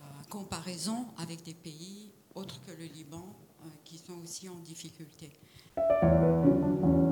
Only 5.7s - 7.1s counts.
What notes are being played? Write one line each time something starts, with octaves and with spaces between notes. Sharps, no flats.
E5
D5
E2 C#5
B4
D3 F#3 C#4
D4
E2 C#4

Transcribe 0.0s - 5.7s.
comparaison avec des pays autres que le Liban euh, qui sont aussi en difficulté